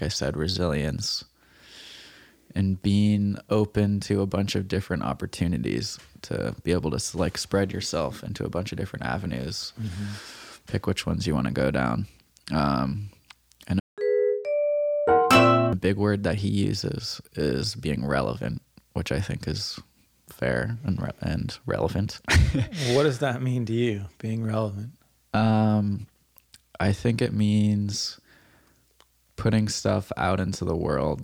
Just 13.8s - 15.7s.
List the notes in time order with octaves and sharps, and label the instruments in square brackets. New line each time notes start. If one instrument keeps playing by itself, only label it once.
[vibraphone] G#4 B4
D5
[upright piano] A#4 F#5 [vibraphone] C6
[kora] A#2 G5 [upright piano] C4 C#6 F#7 [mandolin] E5 E6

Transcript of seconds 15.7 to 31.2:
a big word that he uses is being relevant which i think is fair and, re- and relevant what does that mean to you? Being relevant. um, i think it means putting stuff out into the world